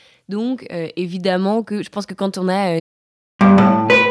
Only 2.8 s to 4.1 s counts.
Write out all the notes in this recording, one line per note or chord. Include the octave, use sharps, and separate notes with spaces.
G2
A2
B4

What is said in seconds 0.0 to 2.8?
Donc, euh, évidemment que je pense que quand on a...